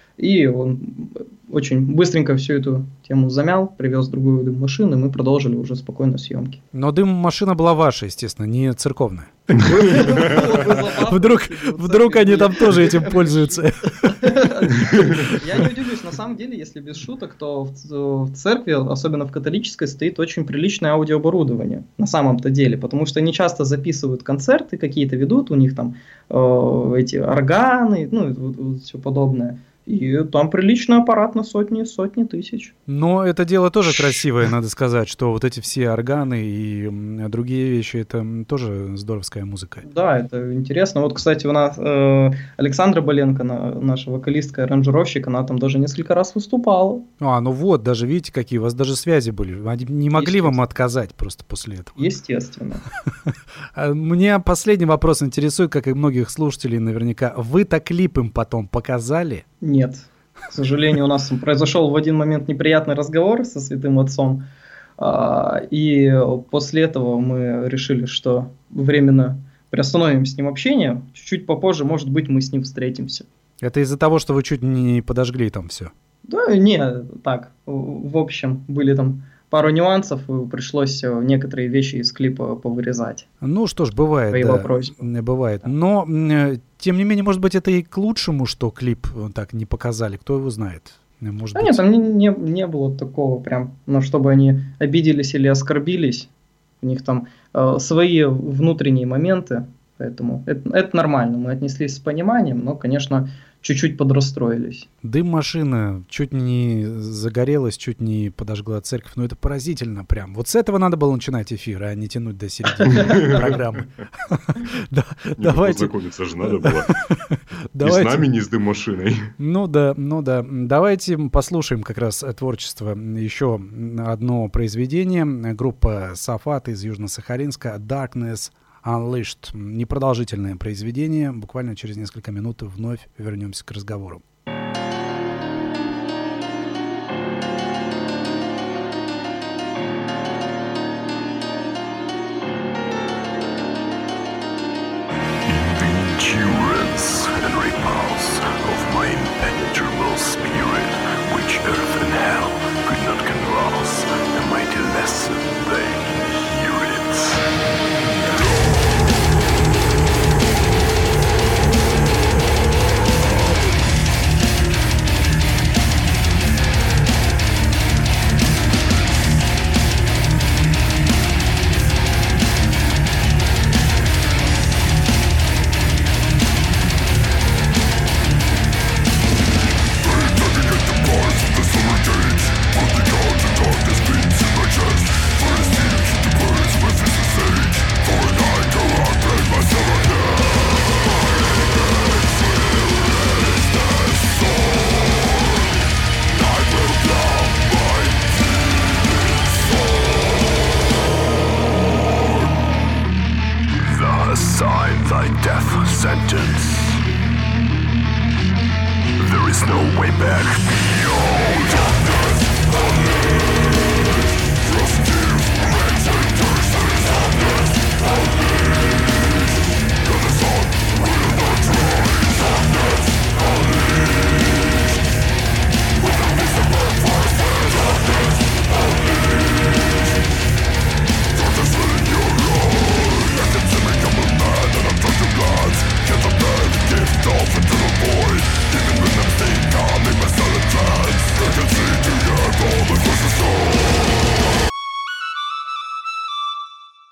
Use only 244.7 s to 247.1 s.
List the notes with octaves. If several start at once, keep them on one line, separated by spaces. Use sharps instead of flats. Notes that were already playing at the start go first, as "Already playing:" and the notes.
Already playing: C#6
F#6
E6
D6
E6
E6
D6
E6
E6
D6